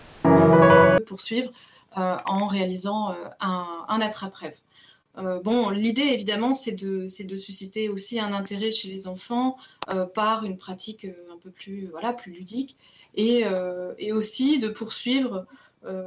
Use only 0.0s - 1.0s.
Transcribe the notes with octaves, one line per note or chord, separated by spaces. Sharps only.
F#2 C#3 E3 A#4
B4
C#5
B4
C#5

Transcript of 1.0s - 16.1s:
poursuivre en réalisant un, un attrape-rêve. bon, l'idée évidemment, c'est de, de, susciter aussi un intérêt chez les enfants par une pratique un peu plus, voilà, plus ludique, et, et aussi de poursuivre